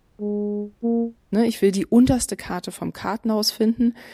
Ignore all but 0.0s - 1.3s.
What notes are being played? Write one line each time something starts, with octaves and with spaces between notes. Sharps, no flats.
G#3
A#3